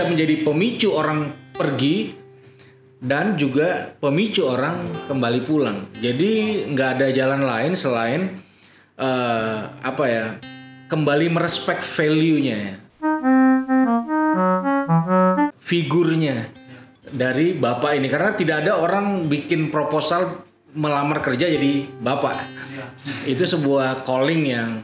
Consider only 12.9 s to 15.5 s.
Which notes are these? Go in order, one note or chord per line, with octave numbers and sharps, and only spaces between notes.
D#4
C4
C4
A#3
D#4
F#3
C#4
E3
F#3
D4